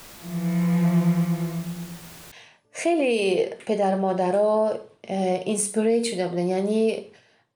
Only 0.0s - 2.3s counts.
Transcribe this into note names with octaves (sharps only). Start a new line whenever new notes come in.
E3 F3